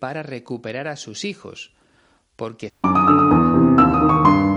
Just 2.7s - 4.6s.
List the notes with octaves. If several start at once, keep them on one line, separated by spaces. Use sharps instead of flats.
F#2 D6
D#6
D3 E6
D#6
E2 D#6
C3 E3
D#2 E6
D#6
D#3
C#6
G2 C6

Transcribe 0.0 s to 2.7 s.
para recuperar a sus hijos, porque